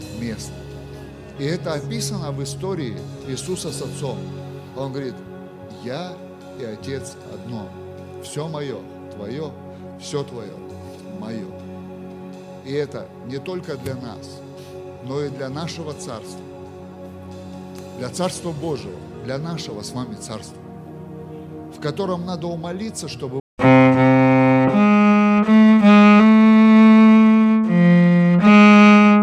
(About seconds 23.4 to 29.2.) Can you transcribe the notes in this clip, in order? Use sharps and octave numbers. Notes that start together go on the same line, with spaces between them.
C3
C3
G#3
A3
G#3
A3
F3
G#3